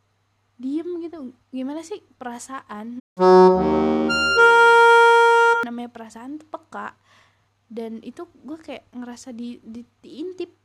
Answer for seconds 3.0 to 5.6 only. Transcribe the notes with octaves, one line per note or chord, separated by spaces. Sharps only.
F#3
D#2
F6
A#4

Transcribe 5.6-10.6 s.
Namanya perasaan tuh peka. Dan itu gue kayak ngerasa di, di diintip.